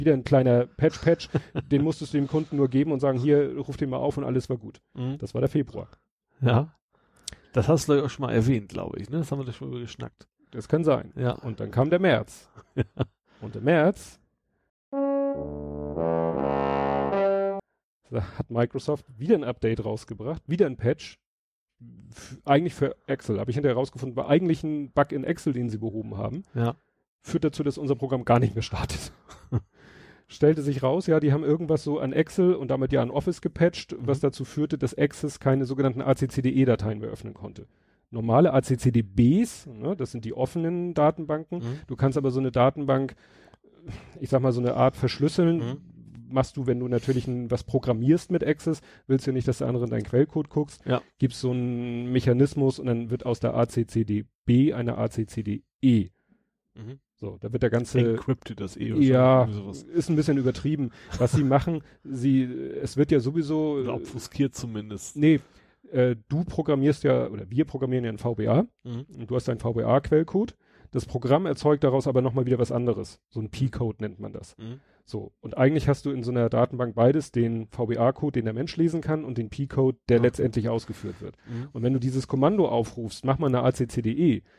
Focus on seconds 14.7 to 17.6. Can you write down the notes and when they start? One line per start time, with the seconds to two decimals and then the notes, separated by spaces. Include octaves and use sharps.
14.93 C#4
15.35 D2
15.96 E2
16.33 C#2
17.12 G3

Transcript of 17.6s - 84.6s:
hat Microsoft wieder ein Update rausgebracht, wieder ein Patch, eigentlich für Excel. Habe ich hinterher rausgefunden, war eigentlich ein Bug in Excel, den sie behoben haben. Ja. Führt dazu, dass unser Programm gar nicht mehr startet. Stellte sich raus, ja, die haben irgendwas so an Excel und damit ja an Office gepatcht, Mhm. was dazu führte, dass Access keine sogenannten ACCDE-Dateien mehr öffnen konnte. Normale ACCDBs, ne, das sind die offenen Datenbanken, Mhm. Du kannst aber so eine Datenbank, ich sag mal so eine Art verschlüsseln, Mhm. machst du, wenn du natürlich ein, was programmierst mit Access, willst du nicht, dass der andere in deinen Quellcode guckst, Ja. gibst so einen Mechanismus und dann wird aus der ACCDB eine ACCDE. Mhm. So, da wird der ganze, Encrypted das eh. ja, ist ein bisschen übertrieben. Was sie machen, sie, es wird ja sowieso, Oder obfuskiert zumindest. nee, äh, du programmierst ja, oder wir programmieren ja in VBA, Mhm. und du hast deinen VBA-Quellcode. Das Programm erzeugt daraus aber nochmal wieder was anderes. So ein P-Code nennt man das. Mhm. So. Und eigentlich hast du in so einer Datenbank beides, den VBA-Code, den der Mensch lesen kann und den P-Code, der Ja. letztendlich ausgeführt wird. Mhm. Und wenn du dieses Kommando aufrufst, mach mal eine ACCDE,